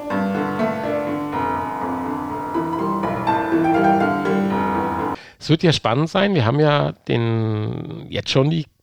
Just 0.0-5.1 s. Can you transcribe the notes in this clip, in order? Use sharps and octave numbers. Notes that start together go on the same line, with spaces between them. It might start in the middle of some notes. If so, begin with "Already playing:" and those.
Already playing: D4
G2
D3
A3
D4
D3
F1
F1
F2
D3
F1
E3 B5
B5
G3 C6
B1 B5
A2 A5
E3
G5
G3 F5
G5
D3 F5
G3
F1
E2
D3